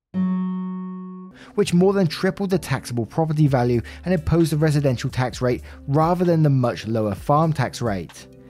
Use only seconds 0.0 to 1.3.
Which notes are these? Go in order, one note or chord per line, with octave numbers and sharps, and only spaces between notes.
F#3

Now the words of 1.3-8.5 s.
which more than tripled the taxable property value and imposed a residential tax rate rather than the much lower farm tax rate.